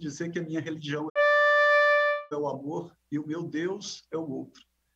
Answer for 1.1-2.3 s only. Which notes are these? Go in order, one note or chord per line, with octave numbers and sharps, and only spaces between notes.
D5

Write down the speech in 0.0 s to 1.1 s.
dizer que a minha religião